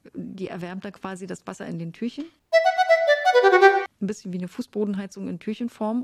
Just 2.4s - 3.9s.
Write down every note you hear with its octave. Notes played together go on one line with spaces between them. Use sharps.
E5
F#5
F#5
E5
D5
F#5
B4
G4
F#4
G4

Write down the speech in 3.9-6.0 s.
Ein bisschen wie eine Fußbodenheizung in Türchenform.